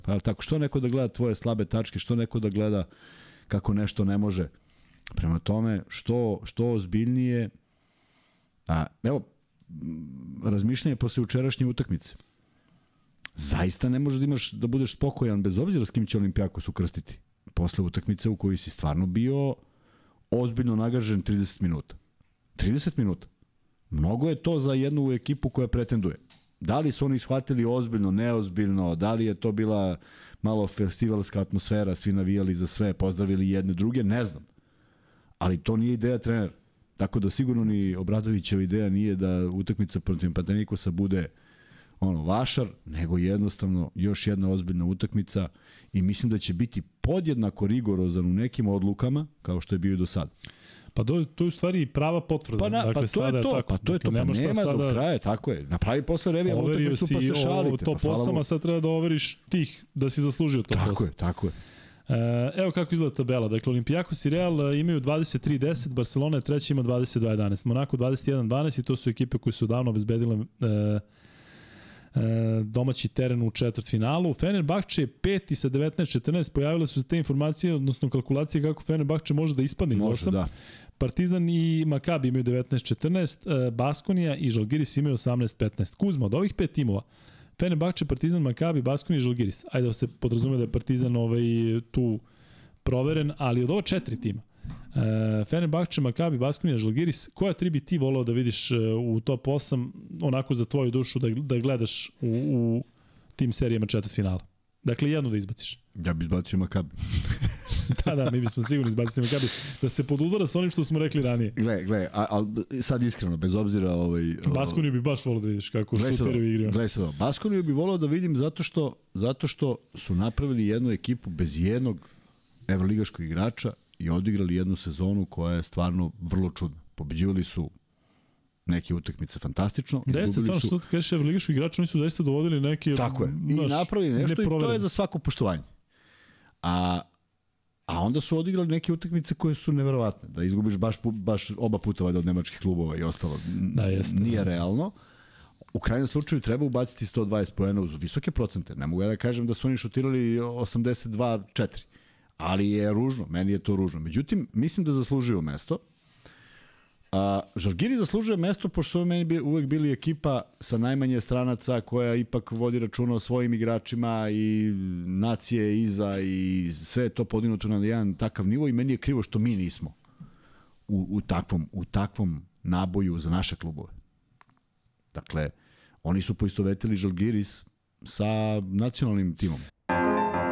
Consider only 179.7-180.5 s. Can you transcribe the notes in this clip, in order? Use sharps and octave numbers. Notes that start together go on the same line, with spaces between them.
F2
G#3
A5
F2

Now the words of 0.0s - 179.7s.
Pa tako, što neko da gleda tvoje slabe tačke, što neko da gleda kako nešto ne može. Prema tome, što, što ozbiljnije, a evo, razmišljanje posle učerašnje utakmice. Zaista ne možeš da imaš da budeš spokojan bez obzira s kim će Olimpijakos ukrstiti. Posle utakmice u kojoj si stvarno bio ozbiljno nagažen 30 minuta. 30 minuta. Mnogo je to za jednu ekipu koja pretenduje. Da li su oni shvatili ozbiljno, neozbiljno, da li je to bila malo festivalska atmosfera, svi navijali za sve, pozdravili jedne druge, ne znam. Ali to nije ideja trenera. Tako da sigurno ni Obradovićeva ideja nije da utakmica protiv Patanikosa bude ono vašar, nego jednostavno još jedna ozbiljna utakmica i mislim da će biti podjednako rigorozan u nekim odlukama kao što je bio i do sada. Pa do, to je u stvari prava potvrda. Pa, na, dakle, pa to sada je to, tako. pa to je to, dakle, pa nema, sada, dok traje, tako je. Napravi posle revija utakmicu pa se ovo šalite. top pa hvala 8, Bogu. a sad treba da overiš tih, da si zaslužio top 8. Tako je, tako je. E, evo kako izgleda tabela. Dakle, Olimpijakos i Real e, imaju 23-10, Barcelona je treći ima 22-11, Monako 21-12 i to su ekipe koje su davno obezbedile e, domaći teren u četvrtfinalu. Fenerbahče je peti sa 19-14, pojavile su se te informacije, odnosno kalkulacije kako Fenerbahče može da ispadne iz Može, osam. da. Partizan i Makabi imaju 19-14, e, Baskonija i Žalgiris imaju 18-15. Kuzma, od ovih pet timova, Fenerbahče, Partizan, Makabi, Baskonija i Žalgiris. Ajde da se podrazume da je Partizan ovaj, tu proveren, ali od ova četiri tima, e, Fenerbahče, Makabi, Baskonija, Žalgiris, koja tri bi ti volao da vidiš e, u top 8, onako za tvoju dušu, da, da gledaš u, u tim serijama četvrt finala? Dakle, jednu da izbaciš. Ja bi izbacio Makabi. da, da, mi bismo sigurno izbacili Makabi. Da se podudara sa onim što smo rekli ranije. Gle, gle, a, a sad iskreno, bez obzira... Ovaj, Baskoniju bi baš volao da vidiš kako šuterovi igraju. Gle sad. Baskoniju bi volao da vidim zato što, zato što su napravili jednu ekipu bez jednog evroligaškog igrača i odigrali jednu sezonu koja je stvarno vrlo čudna. Pobeđivali su neke utakmice fantastično. Da jeste, samo su- što kažeš Evroligašu igrača, oni su zaista dovodili neke... Tako je. I znaš, napravili nešto i to je za svako poštovanje. A, a onda su odigrali neke utakmice koje su neverovatne. Da izgubiš baš, baš oba puta valjda od nemačkih klubova i ostalo. Da, jeste, Nije da. realno. U krajnjem slučaju treba ubaciti 120 poena uz visoke procente. Ne mogu ja da kažem da su oni šutirali 82-4. Ali je ružno, meni je to ružno. Međutim, mislim da zaslužuju mesto. A, Žalgiri zaslužuje mesto pošto su meni uvek bili ekipa sa najmanje stranaca koja ipak vodi računa o svojim igračima i nacije iza i sve je to podinuto na jedan takav nivo i meni je krivo što mi nismo u, u, takvom, u takvom naboju za naše klubove. Dakle, oni su poistovetili Žalgiris sa nacionalnim timom.